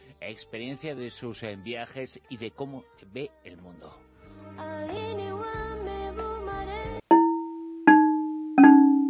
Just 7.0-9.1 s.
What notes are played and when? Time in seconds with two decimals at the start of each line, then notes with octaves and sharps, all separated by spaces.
7.11 E4
7.87 D#4
8.58 C#4
8.64 D#4